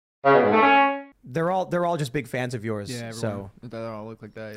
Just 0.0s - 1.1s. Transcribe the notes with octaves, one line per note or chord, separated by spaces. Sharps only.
C#3
B2
G#2
A3
C#4